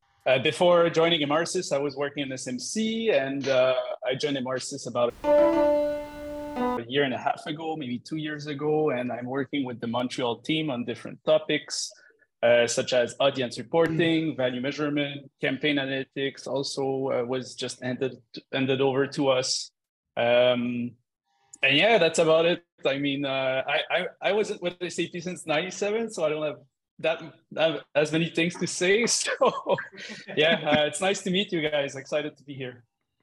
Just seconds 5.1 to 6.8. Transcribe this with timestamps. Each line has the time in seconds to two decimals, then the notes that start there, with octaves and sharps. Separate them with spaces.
5.24 D4
5.38 E4
5.53 D4
6.56 B3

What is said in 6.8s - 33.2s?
a year and a half ago, maybe two years ago, and I'm working with the Montreal team on different topics. Uh, such as audience reporting, value measurement, campaign analytics. Also, uh, was just handed handed over to us. Um, and yeah, that's about it. I mean, uh, I, I I wasn't with SAP since '97, so I don't have that, that as many things to say. So yeah, uh, it's nice to meet you guys. Excited to be here.